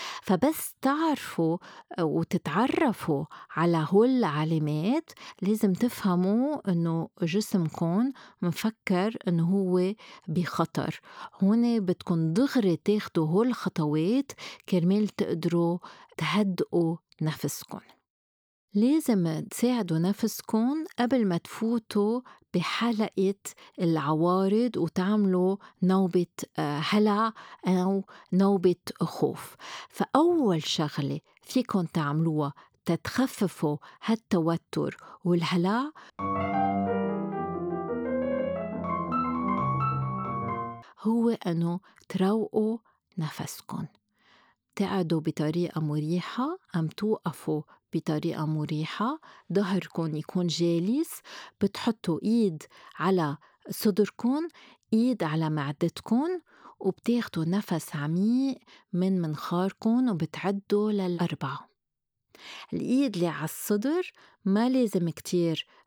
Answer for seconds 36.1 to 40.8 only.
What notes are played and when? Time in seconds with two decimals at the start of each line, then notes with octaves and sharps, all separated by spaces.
36.19 G2 C#6
36.35 G2 E5 F5
36.52 G2 G5
36.64 F5
36.70 G3
36.86 G3 A#4
37.03 E3
37.09 G#4
37.20 E3
37.32 F2 G4
37.54 E3 F4
37.70 E3 G4
37.88 E2 A#4
38.05 E2 C5
38.22 G#3 C#5
38.32 C5
38.38 F2 C#5
38.56 G#3 E5
38.72 F2
38.84 C#6
38.89 E3 C6
39.07 E2
39.12 E6
39.24 E2 C6
39.35 C#6
39.40 G3
39.48 C6
39.57 C2 C#6
39.74 C2
39.80 E6
39.92 C2
40.02 C#6
40.09 G3
40.18 E6
40.25 A#2 C#6
40.42 A#2
40.48 C6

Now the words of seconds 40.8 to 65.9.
هو أنه تروقوا نفسكم تقعدوا بطريقة مريحة أم توقفوا بطريقة مريحة. ظهركم يكون جالس. بتحطوا إيد على صدركم إيد على معدتكم وبتاخدوا نفس عميق من منخاركم وبتعدوا للأربعة. الإيد اللي على الصدر ما لازم كتير